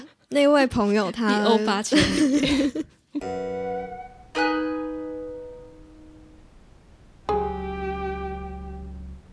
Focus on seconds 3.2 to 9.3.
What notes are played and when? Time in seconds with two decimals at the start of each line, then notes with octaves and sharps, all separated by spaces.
3.22 F#2 B4 F#5
4.35 D#4 B4 G#5 F#6
7.29 C#2 F#3 G4 G#4 G#5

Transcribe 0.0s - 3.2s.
那位朋友他欧八千里，